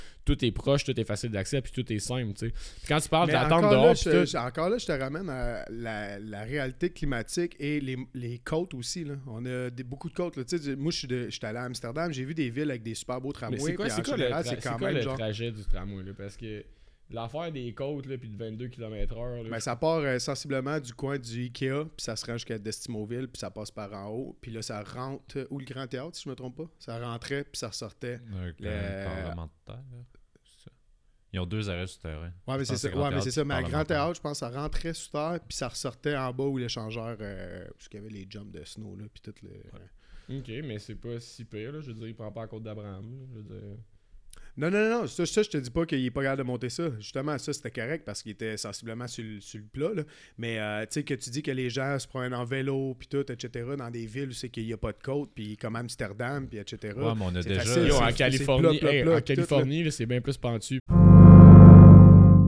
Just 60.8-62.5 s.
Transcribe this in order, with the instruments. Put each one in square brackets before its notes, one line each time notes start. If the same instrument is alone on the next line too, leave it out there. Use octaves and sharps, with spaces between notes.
[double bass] G1 F3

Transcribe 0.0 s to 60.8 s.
tout est proche, tout est facile d'accès, puis tout est simple. Puis quand tu parles encore, dehors, je, encore là, je te ramène à la, la réalité climatique et les, les côtes aussi. Là. On a des- beaucoup de côtes. Là. Tu sais, moi, je suis de- j'étais allé à Amsterdam, j'ai vu des villes avec des super beaux tramways. c'est quoi, puis c'est en quoi le, général, tra- c'est c'est quand quoi même le genre. trajet du tramway? Là? Parce que l'affaire des côtes, là, puis de 22 km/h. là, Ben, ça part euh, sensiblement du coin du Ikea, puis ça se rend jusqu'à Destimoville, puis ça passe par en haut. Puis là, ça rentre. euh, Où le Grand Théâtre, si je me trompe pas? Ça rentrait, puis ça ressortait. Avec Le- le parlementaire. là, c'est ça. Ils ont deux arrêts souterrains. Ouais, mais c'est ça. Ouais, mais c'est ça. Mais à Grand. Théâtre, je pense que ça rentrait sous terre, puis ça ressortait en bas où l'échangeur, euh, où il y avait les jumps de snow, là, puis tout le. Ok, mais c'est pas si pire. Là. Je veux dire, il prend pas la côte d'Abraham. Je veux dire... Non, non, non. Ça, ça, je te dis pas qu'il est pas capable de monter ça. Justement, ça, c'était correct parce qu'il était sensiblement sur, le- sur le plat. là. Mais, euh, tu sais, que tu dis que les gens se prennent en vélo, puis tout, etc., dans des villes où c'est qu'il n'y a pas de côte, puis comme Amsterdam, puis etc. Ouais, mais on a déjà. facile, Yo, c'est- en Californie, plat, plat, hey, plat, en Californie c'est bien plus pentu,